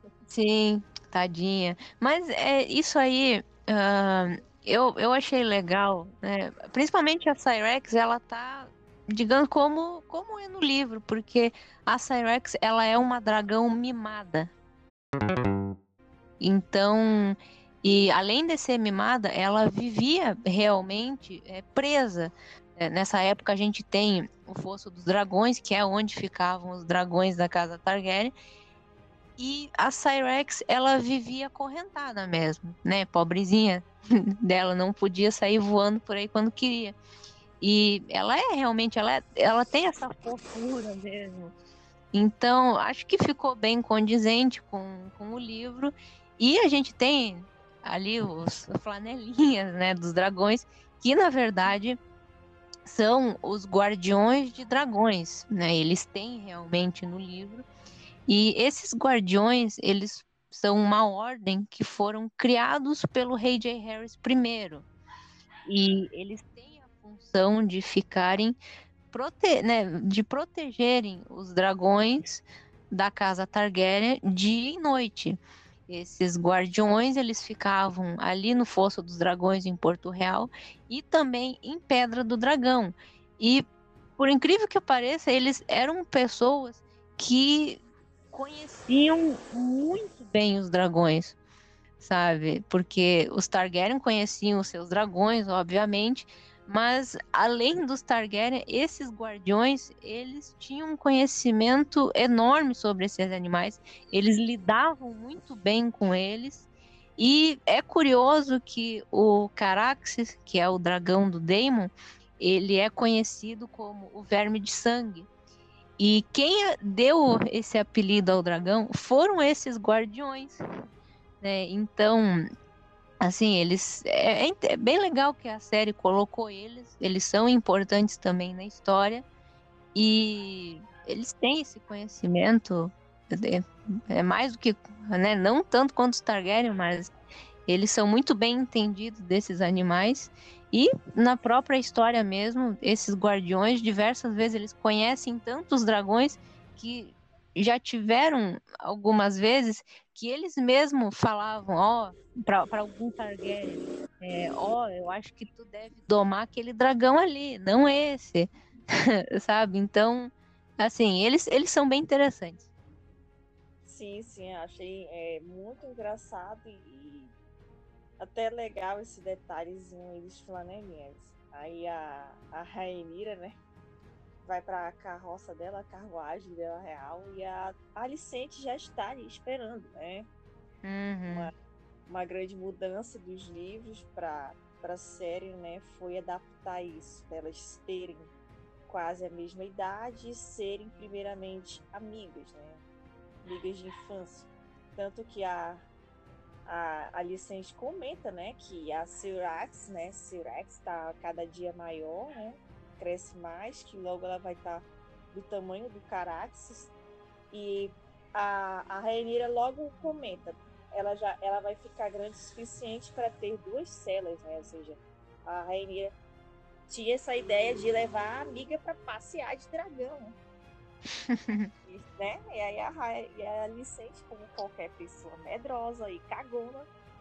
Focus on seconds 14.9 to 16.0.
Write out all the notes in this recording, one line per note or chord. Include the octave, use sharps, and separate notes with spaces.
C#3
G#2
F#3
B2
G2